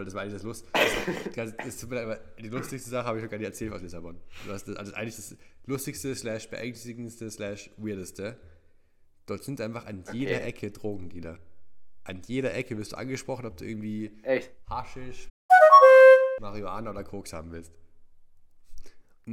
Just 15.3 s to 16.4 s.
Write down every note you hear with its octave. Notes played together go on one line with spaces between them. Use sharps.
F#5
D#5
C#6
C5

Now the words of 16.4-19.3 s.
Marihuana oder Koks haben willst. Und